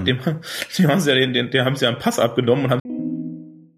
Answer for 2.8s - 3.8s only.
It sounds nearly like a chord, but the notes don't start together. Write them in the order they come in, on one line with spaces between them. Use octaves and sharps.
B3 D#4 C4 E3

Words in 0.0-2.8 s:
Mhm. Dem, die haben sie ja den, den, den haben sie ja einen Pass abgenommen und haben